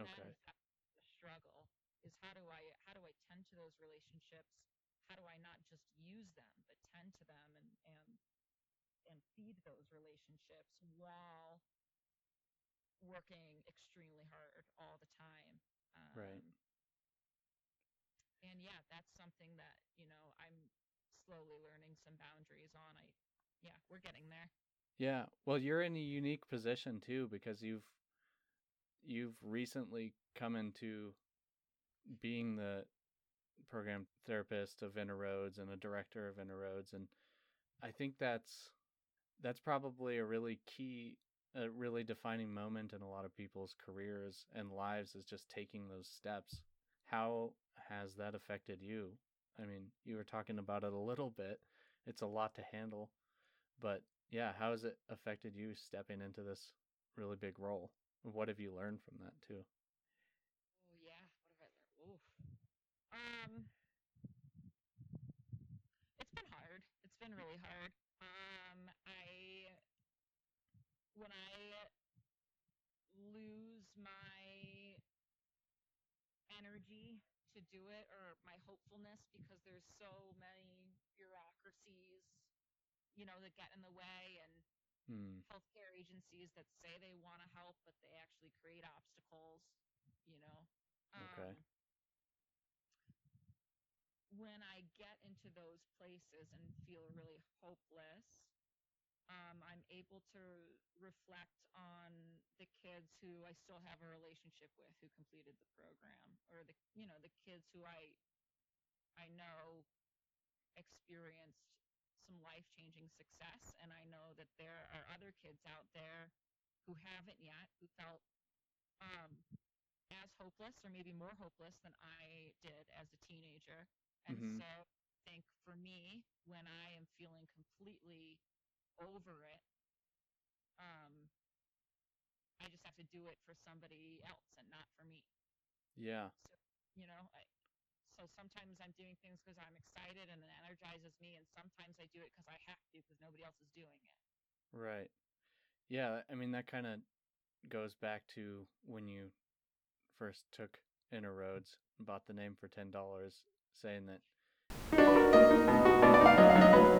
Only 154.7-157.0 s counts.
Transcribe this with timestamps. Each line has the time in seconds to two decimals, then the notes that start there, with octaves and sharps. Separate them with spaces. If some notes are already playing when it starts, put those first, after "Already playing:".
154.92 D#4
154.98 D4 F#4
155.07 B4
155.15 F#4 A#4
155.33 A#3 D#5
155.51 D#4
155.68 B2
155.85 F#4
156.02 B2 D5
156.14 D5
156.21 D#4 F5
156.38 F#3 D#5
156.50 F5
156.55 F#3
156.61 D#5
156.73 F#3 B4